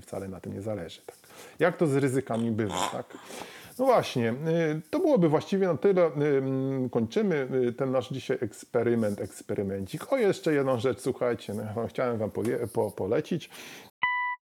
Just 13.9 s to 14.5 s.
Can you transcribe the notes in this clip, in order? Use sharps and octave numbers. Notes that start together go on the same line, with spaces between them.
B5